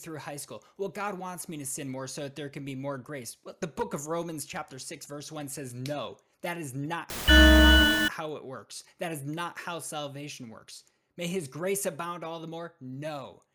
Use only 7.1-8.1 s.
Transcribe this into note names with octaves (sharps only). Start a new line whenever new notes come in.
C2 A3 D#4 F#6 A6 F#7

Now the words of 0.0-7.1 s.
through high school. Well, God wants me to sin more so that there can be more grace. Well, the book of Romans, chapter 6, verse 1 says no. That is not